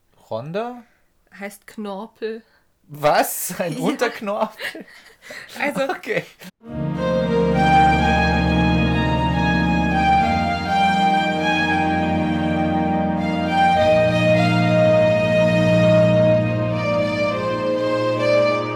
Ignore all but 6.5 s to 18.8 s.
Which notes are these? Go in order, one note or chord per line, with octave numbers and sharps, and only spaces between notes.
D2 C3 F3 A#3 D#4
C5
A#4
G5
G#5
G#5
A#5
G#5
G#5
G5
F2 D#3 G3 A#3 D#4 F5
G5
G5
G#5
G5
F5
G5
A#1 G#2 F3 A#3 D#4 D#5
D#5
F5
D#5
C5
D5
D5
A#2 G#3 D#4 C5
C5
D5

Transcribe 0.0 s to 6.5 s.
Ronda? heißt Knorpel. Was? Ein Ja. Unterknorpel? Also, Okay.